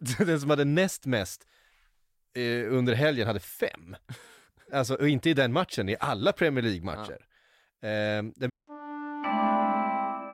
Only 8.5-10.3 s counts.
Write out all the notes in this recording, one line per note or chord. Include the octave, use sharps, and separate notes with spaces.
D4
G#3 A3 C4 E4 D5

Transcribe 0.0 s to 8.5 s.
den som hade näst mest eh, under helgen hade fem. Alltså, och inte i den matchen, i alla Premier League-matcher. Eh, jag